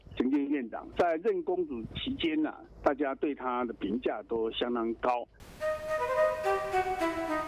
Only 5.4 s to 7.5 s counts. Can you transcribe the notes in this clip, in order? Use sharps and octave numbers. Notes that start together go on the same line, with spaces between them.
D#5
D#5
B4
C5
D#5
G4
F#4
E4
D#4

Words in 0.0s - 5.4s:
行政院长在任公主期间呢，大家对他的评价都相当高。